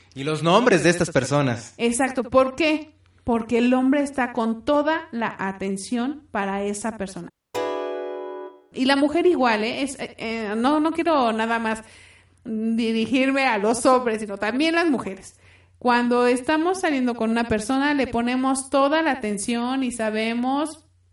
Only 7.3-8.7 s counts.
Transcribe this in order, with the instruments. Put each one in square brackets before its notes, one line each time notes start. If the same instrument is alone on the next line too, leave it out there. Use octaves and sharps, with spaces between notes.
[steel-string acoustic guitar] D4 E4 F#4 G#4 B4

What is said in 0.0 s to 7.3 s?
Y los nombres de estas personas. Exacto. ¿Por qué? Porque el hombre está con toda la atención para esa persona.